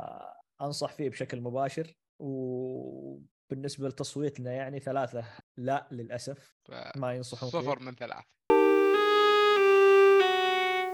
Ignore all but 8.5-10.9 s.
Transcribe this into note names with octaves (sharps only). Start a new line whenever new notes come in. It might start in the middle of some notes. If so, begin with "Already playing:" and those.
Already playing: D#4 G4 A#4
G#4
G4
F#4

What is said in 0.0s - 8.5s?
أنصح فيه بشكل مباشر. وبالنسبة لتصويتنا يعني ثلاثة. لا للأسف ف- ما ينصحون فيه. صفر من ثلاث